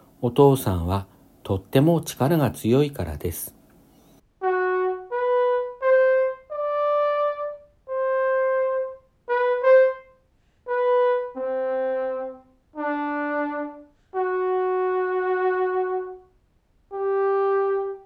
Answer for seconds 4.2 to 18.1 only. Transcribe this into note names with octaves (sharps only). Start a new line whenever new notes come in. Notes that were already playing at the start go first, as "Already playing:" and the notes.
F#4
B4
C5
D5
C5
B4
C5
B4
C4
D4
F#4
G4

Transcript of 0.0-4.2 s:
お父さんはとっても力が強いからです。